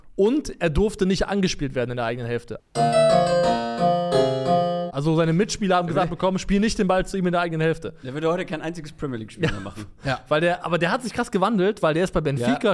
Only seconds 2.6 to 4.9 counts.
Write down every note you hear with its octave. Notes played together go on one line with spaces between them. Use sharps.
A#2 F5
E5
F3 C#5
C5
A#2 A#4
F3
C3 G#4
F3